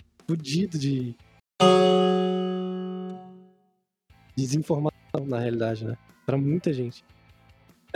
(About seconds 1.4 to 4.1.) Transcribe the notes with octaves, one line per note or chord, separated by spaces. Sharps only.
F#3 G#4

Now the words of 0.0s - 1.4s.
fudido de